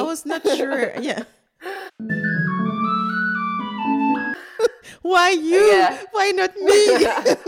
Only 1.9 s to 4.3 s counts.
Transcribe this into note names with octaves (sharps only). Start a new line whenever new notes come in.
A3
E3 G#3 A6
F#6
G#6
D3 F#3
C#6
A3
G#3 D6
F#3 A3
E6
F#6
D6
G#3 B3 B5
A5
A3 C#4
A5
B3 D4
G#6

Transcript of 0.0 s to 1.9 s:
I was not sure. yeah.